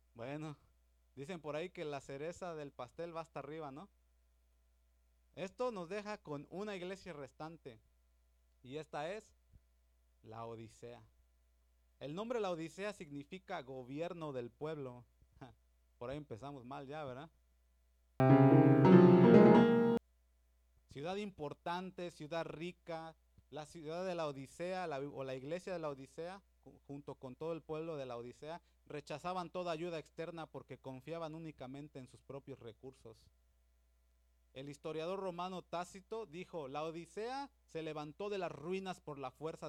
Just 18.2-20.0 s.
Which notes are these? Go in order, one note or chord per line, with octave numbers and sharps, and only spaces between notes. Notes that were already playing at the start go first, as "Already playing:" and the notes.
Already playing: C3
C#3
D#3
F#3
F3
A#3
G#3
G#3
A#3